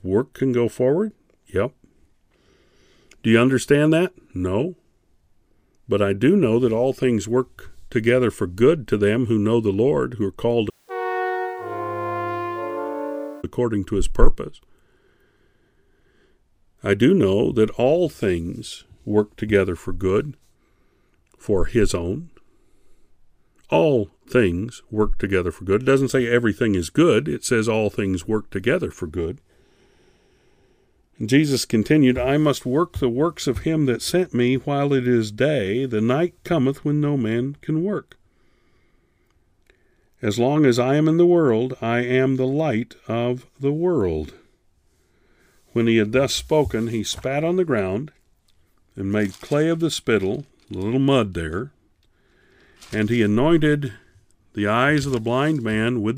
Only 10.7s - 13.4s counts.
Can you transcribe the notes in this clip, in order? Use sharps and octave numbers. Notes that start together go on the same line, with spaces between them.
F#4 A#4
G#2 F4
D4 A4 C#5